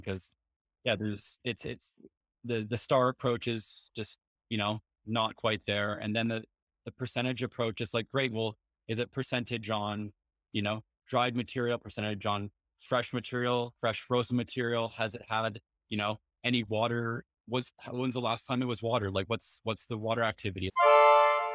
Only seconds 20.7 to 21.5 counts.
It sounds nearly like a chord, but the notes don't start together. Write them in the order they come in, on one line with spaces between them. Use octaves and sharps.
C6 F5 D5 A4 A5